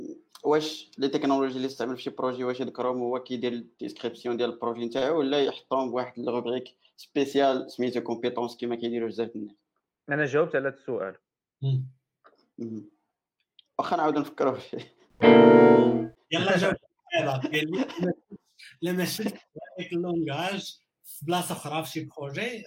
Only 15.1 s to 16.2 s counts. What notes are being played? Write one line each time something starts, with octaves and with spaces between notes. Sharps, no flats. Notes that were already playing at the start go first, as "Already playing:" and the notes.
B2 D3 A#3 E4 A4 A#4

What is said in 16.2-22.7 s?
يلا جاوب. لما شفت هذيك ال langage في بلاصة أخرى في شي projet.